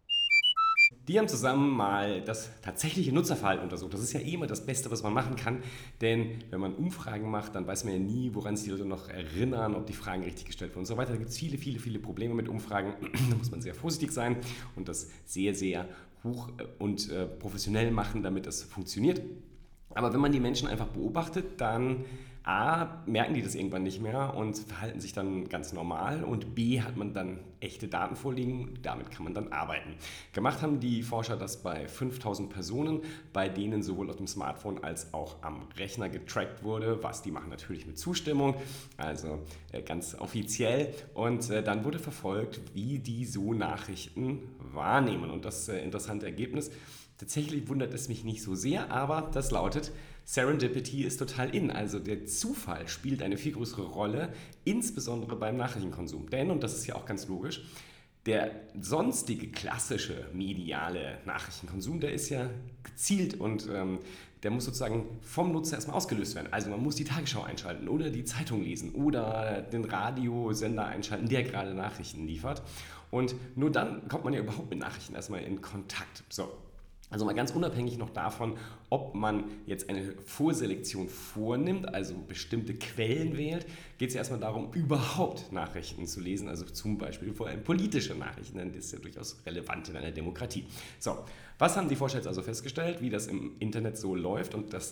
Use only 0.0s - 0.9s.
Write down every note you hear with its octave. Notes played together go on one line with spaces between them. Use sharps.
F7
D7
F#7
E6
D7